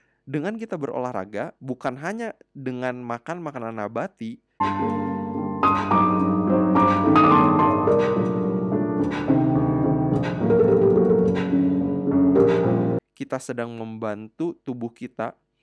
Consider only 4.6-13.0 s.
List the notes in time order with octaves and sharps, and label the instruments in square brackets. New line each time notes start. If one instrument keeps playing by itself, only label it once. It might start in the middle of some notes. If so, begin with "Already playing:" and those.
Already playing: [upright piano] G2 [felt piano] A5 C6
[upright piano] D3 G3 A#3
G2
D3 G3 A#3
[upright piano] G2 [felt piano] C6 D#6
[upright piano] F#3 C4 D#4 [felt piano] A#5 D6
[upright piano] G2
F#3 C4 D#4
[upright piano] G2 [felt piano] A#5 D6
[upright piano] D#3 A3 D#4 A4
[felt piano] D#6
D6
[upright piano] G2 [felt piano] A5 C6
[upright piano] D#3 A3 D#4 A4 [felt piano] A5 C6
[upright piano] C2 [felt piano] A#4 D5
[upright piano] A#2 F#3 A3 D4
C2
A#2 F#3 A3 D4
D2
C3 D#3
D2
C3 D#3
A#1
A2 F#3 A#3 F#4
[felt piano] A#4
A4
[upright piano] A#1 [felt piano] G4
[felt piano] G4
[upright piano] A2 F#3 A#3 F#4 [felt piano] A4
[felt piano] A4
[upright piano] F#1
F#2 D3
F#1
F#2 D3
[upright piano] A#1 [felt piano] G4 A#4
[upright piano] A#2 G3 C4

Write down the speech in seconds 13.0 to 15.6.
kita sedang membantu tubuh kita